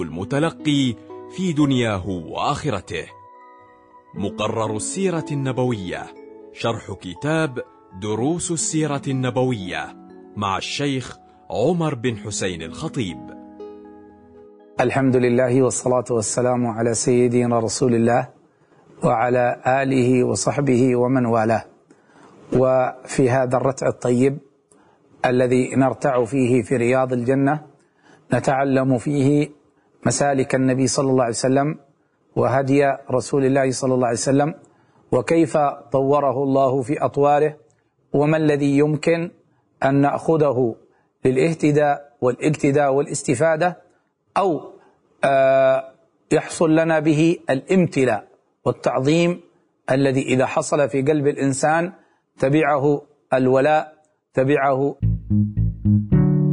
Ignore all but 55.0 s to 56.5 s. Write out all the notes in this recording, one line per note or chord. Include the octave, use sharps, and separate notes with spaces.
A1
G#2
A1
G#2
B1 D3 F#3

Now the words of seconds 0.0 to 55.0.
المتلقي في دنياه وآخرته. مقرر السيرة النبوية شرح كتاب دروس السيرة النبوية مع الشيخ عمر بن حسين الخطيب. الحمد لله والصلاة والسلام على سيدنا رسول الله وعلى آله وصحبه ومن والاه. وفي هذا الرتع الطيب الذي نرتع فيه في رياض الجنة نتعلم فيه مسالك النبي صلى الله عليه وسلم وهدي رسول الله صلى الله عليه وسلم وكيف طوره الله في أطواره وما الذي يمكن أن نأخذه للاهتداء والاقتداء والاستفادة أو آه يحصل لنا به الامتلاء والتعظيم الذي إذا حصل في قلب الإنسان تبعه الولاء تبعه